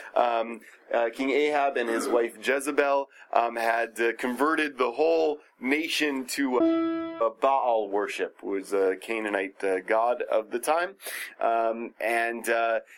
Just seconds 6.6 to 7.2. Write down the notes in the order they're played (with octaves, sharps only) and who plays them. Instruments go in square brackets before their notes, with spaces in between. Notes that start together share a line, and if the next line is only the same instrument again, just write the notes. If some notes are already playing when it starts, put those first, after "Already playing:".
Already playing: [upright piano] E4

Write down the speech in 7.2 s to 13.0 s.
uh, Baal worship, was a Canaanite uh, god of the time, um, and uh,